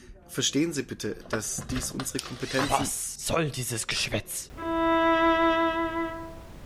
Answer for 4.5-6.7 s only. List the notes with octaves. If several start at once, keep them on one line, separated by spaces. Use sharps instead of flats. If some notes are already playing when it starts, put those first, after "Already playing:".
E4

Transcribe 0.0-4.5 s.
Verstehen Sie bitte, dass dies unsere Kompetenz Was soll dieses Geschwätz?